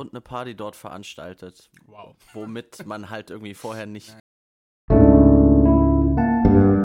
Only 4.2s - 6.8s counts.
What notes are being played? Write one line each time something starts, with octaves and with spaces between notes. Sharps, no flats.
C#2 G#2 A3 D4 E4
E4
A#3 F#5 A5
G2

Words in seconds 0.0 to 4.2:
und eine Party dort veranstaltet. Wow. Womit man halt irgendwie vorher nicht Ja, ja.